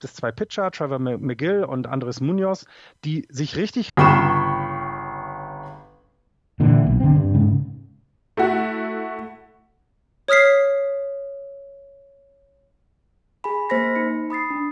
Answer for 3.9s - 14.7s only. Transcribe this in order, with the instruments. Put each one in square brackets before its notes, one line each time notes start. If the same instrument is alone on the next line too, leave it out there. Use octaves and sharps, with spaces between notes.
[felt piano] G1 C#3 G5 B5 C#6 E7
[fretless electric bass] A#2 D3 E3
B1
D3 C4
G2
G#2 C#3
[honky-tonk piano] A3 E4 F#4
[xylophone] C#5 D#6 F6 B6 C7
[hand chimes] G#4 G#5 B5
A#3 C5 B5 A#6 B6
D#4 C#7
B5 D#6 A6 C7
D4